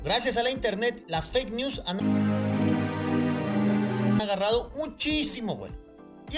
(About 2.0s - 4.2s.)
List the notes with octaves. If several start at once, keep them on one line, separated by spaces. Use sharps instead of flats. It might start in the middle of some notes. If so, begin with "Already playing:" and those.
Already playing: G#2 D#3 G#3 C4
G2 D#3 B3 D#4 G4
B2 G#3 D4 G4